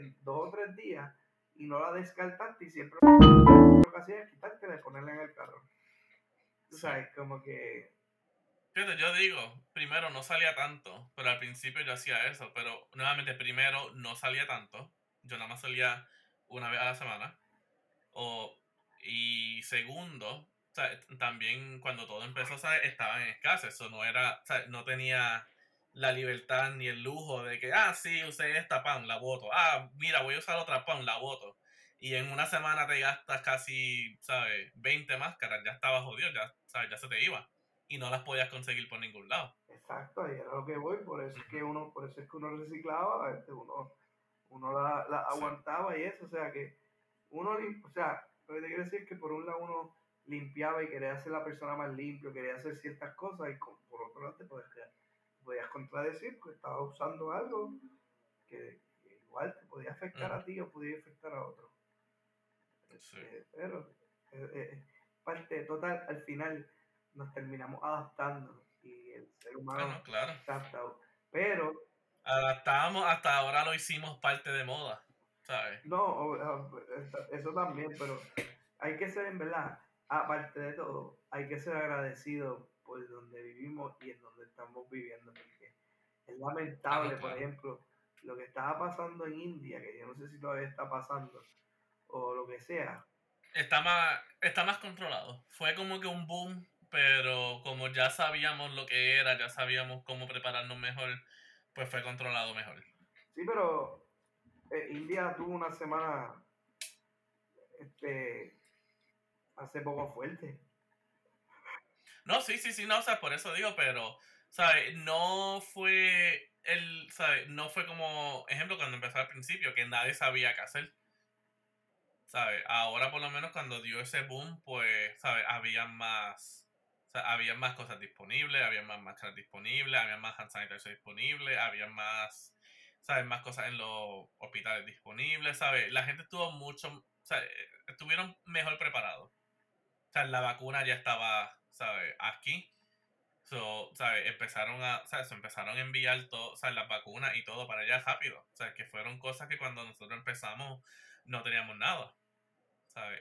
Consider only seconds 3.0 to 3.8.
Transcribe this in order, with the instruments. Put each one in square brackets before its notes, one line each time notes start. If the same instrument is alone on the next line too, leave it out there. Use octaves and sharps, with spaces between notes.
[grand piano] D4 A#5
D1 C#2 D#3 D#6 F#7
E2 C#4 D4 E4 A4 B5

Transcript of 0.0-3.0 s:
en dos o tres días y no la descartaste y siempre